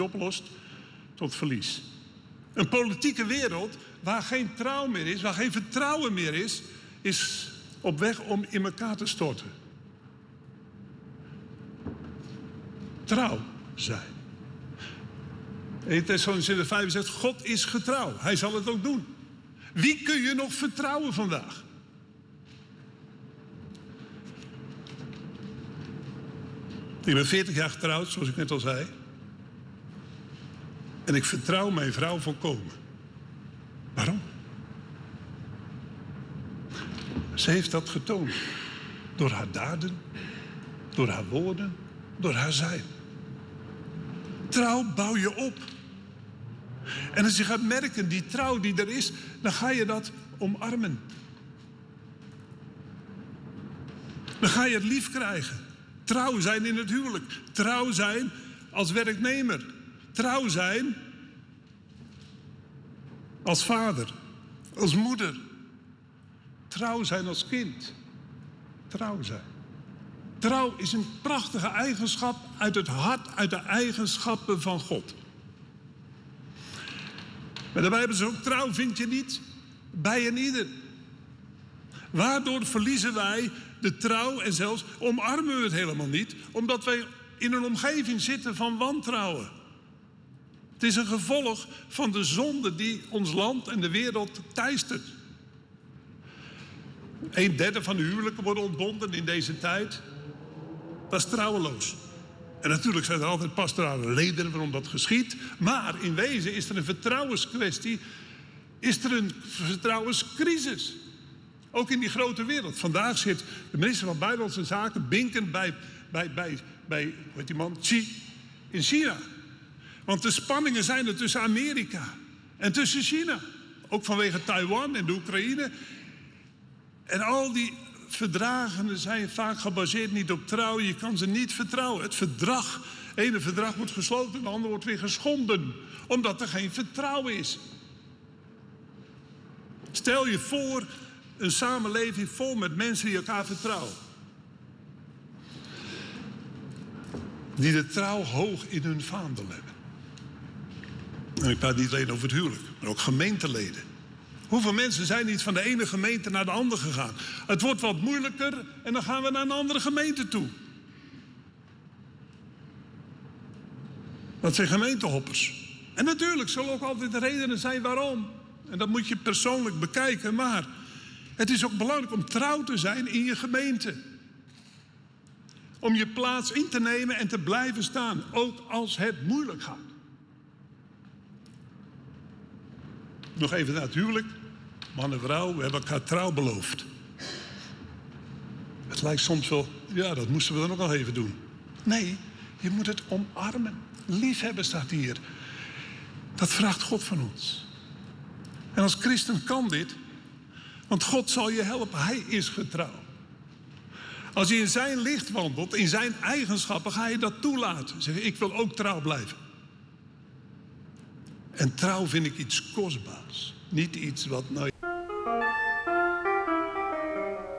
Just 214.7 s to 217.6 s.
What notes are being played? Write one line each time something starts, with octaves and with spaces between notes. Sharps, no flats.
F4
G#4
A#3
A5
F4
G4
E4
G4
D#4
G3
F#3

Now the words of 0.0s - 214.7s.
oplost, tot verlies. Een politieke wereld waar geen trouw meer is, waar geen vertrouwen meer is, is op weg om in elkaar te storten. Trouw zijn. 1 Thessalonians 5 zegt, God is getrouw. Hij zal het ook doen. Wie kun je nog vertrouwen vandaag? Ik ben 40 jaar getrouwd, zoals ik net al zei. En ik vertrouw mijn vrouw volkomen. Waarom? Ze heeft dat getoond. Door haar daden, door haar woorden, door haar zijn. Trouw bouw je op. En als je gaat merken, die trouw die er is, dan ga je dat omarmen. Dan ga je het lief krijgen. Trouw zijn in het huwelijk. Trouw zijn als werknemer. Trouw zijn als vader, als moeder. Trouw zijn als kind. Trouw zijn. Trouw is een prachtige eigenschap uit het hart, uit de eigenschappen van God. Maar de Bijbel zegt ook, trouw vind je niet bij een ieder. Waardoor verliezen wij de trouw en zelfs omarmen we het helemaal niet, omdat wij in een omgeving zitten van wantrouwen. Het is een gevolg van de zonde die ons land en de wereld teistert. Een derde van de huwelijken worden ontbonden in deze tijd. Dat is trouweloos. En natuurlijk zijn er altijd pastorale leden waarom dat geschiet. Maar in wezen is er een vertrouwenskwestie. Is er een vertrouwenscrisis. Ook in die grote wereld. Vandaag zit de minister van Buitenlandse Zaken binkend bij, bij, bij, bij hoe heet die man? Xi in China. Want de spanningen zijn er tussen Amerika en tussen China. Ook vanwege Taiwan en de Oekraïne. En al die verdragen zijn vaak gebaseerd niet op trouw. Je kan ze niet vertrouwen. Het verdrag, ene verdrag wordt gesloten, het andere wordt weer geschonden. Omdat er geen vertrouwen is. Stel je voor een samenleving vol met mensen die elkaar vertrouwen. Die de trouw hoog in hun vaandel hebben. En ik praat niet alleen over het huwelijk, maar ook gemeenteleden. Hoeveel mensen zijn niet van de ene gemeente naar de andere gegaan? Het wordt wat moeilijker en dan gaan we naar een andere gemeente toe. Dat zijn gemeentehoppers. En natuurlijk zullen ook altijd redenen zijn waarom. En dat moet je persoonlijk bekijken. Maar het is ook belangrijk om trouw te zijn in je gemeente. Om je plaats in te nemen en te blijven staan. Ook als het moeilijk gaat. Nog even naar het huwelijk. Man en vrouw, we hebben elkaar trouw beloofd. Het lijkt soms wel, ja, dat moesten we dan ook nog even doen. Nee, je moet het omarmen. Liefhebben staat hier. Dat vraagt God van ons. En als christen kan dit, want God zal je helpen. Hij is getrouw. Als je in zijn licht wandelt, in zijn eigenschappen, ga je dat toelaten. Zeg, ik wil ook trouw blijven. En trouw vind ik iets kostbaars. Niet iets wat, nou